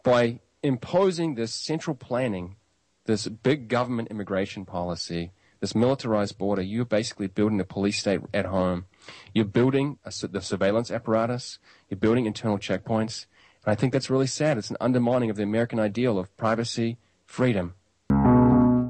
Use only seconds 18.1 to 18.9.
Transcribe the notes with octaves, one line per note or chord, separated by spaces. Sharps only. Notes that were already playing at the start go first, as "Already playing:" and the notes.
Already playing: C#2
B2
B2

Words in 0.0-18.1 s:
by imposing this central planning, this big government immigration policy, this militarized border, you're basically building a police state at home. You're building a, the surveillance apparatus. You're building internal checkpoints. And I think that's really sad. It's an undermining of the American ideal of privacy, freedom.